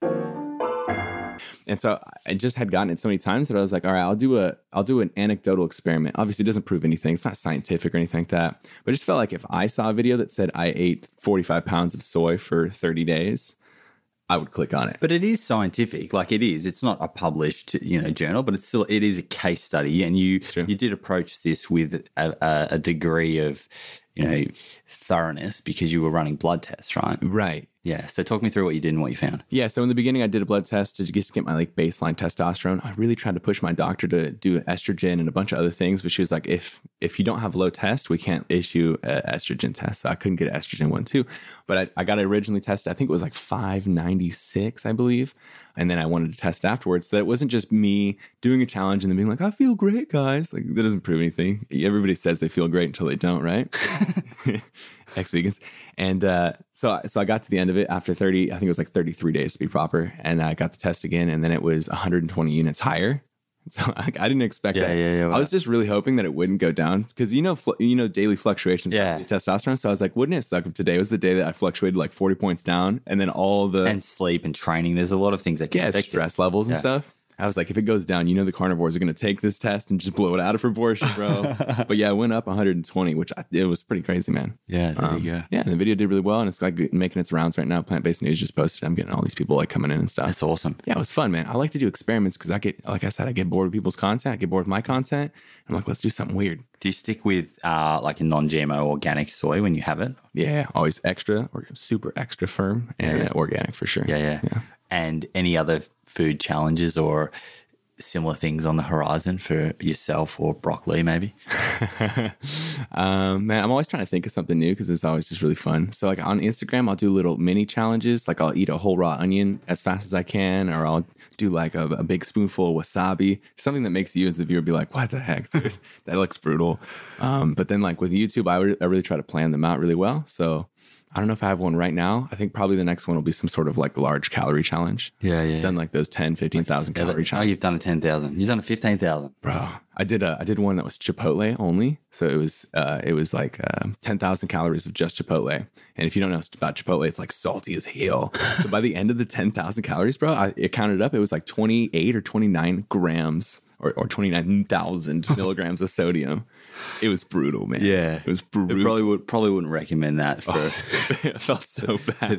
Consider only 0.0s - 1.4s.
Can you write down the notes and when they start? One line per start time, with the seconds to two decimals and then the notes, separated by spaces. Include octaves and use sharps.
0.02 D#3 F3 A#3 C4 F#4 C#5
0.34 D4
0.60 B4 A5 C6 D6 E6
0.88 G1 F2 F5 G#6 C7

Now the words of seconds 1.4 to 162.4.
And so I just had gotten it so many times that I was like, all right, I'll do a I'll do an anecdotal experiment. Obviously, it doesn't prove anything. It's not scientific or anything like that. But I just felt like if I saw a video that said I ate 45 pounds of soy for 30 days, I would click on it. But it is scientific, like it is. It's not a published, you know, journal, but it's still it is a case study, and you True. you did approach this with a, a, a degree of, you know, thoroughness because you were running blood tests, right? Right. Yeah. So talk me through what you did and what you found. Yeah, so in the beginning, I did a blood test to just get my like baseline testosterone. I really tried to push my doctor to do estrogen and a bunch of other things, but she was like, "If if you don't have low test, we can't issue an estrogen test." So I couldn't get an estrogen one too. But I, I got it originally tested. I think it was like five ninety six, I believe, and then I wanted to test it afterwards. So that it wasn't just me doing a challenge and then being like, "I feel great, guys." Like that doesn't prove anything. Everybody says they feel great until they don't, right? ex vegans. And uh, so, so I got to the end of it after 30, I think it was like 33 days to be proper. And I got the test again, and then it was 120 units higher. So like, I didn't expect Yeah, that. yeah, yeah. I was just really hoping that it wouldn't go down because you know, fl- you know, daily fluctuations Yeah. of testosterone. So I was like, wouldn't it suck if today was the day that I fluctuated like 40 points down, and then all the And sleep and training. There's a lot of things that can yeah, stress levels and Yeah. stuff. I was like, if it goes down, you know, the carnivores are going to take this test and just blow it out of proportion, bro. but yeah, it went up 120, which I, it was pretty crazy, man. Yeah, there Um, you go. Yeah, and the video did really well, and it's like making its rounds right now. Plant based news just posted. I'm getting all these people like coming in and stuff. That's awesome. yeah, it was fun, man. I like to do experiments because I get, like I said, I get bored with people's content. I get bored with my content. I'm like, let's do something weird. Do you stick with uh, like a non-GMO organic soy when you have it? Yeah, always extra or super extra firm and uh, organic for sure. Yeah, yeah. And any other food challenges or similar things on the horizon for yourself or broccoli, maybe? Um, man, I'm always trying to think of something new because it's always just really fun. So, like on Instagram, I'll do little mini challenges. Like I'll eat a whole raw onion as fast as I can, or I'll do like a, a big spoonful of wasabi, something that makes you as the viewer be like, "What the heck? that looks brutal." Um, but then, like with YouTube, I, re- I really try to plan them out really well. So. I don't know if I have one right now. I think probably the next one will be some sort of like large calorie challenge. Yeah, yeah. Done like those 10, 15,000 calorie challenges. oh, you've done a 10,000. You've done a 15,000. Bro, I did a I did one that was Chipotle only. So it was uh it was like uh, ten thousand calories of just Chipotle. And if you don't know about Chipotle, it's like salty as hell. so by the end of the ten thousand calories, bro, I, it counted up. It was like twenty eight or twenty nine grams or, or 29,000 milligrams of sodium. It was brutal, man. Yeah. It was brutal. It probably would probably wouldn't recommend that for, I felt so for bad.